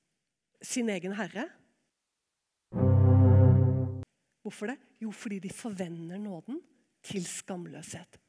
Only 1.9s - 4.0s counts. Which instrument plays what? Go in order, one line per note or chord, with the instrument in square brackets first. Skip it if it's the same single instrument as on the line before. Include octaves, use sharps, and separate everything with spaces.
[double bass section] G2 C3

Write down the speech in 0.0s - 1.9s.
sin egen herre.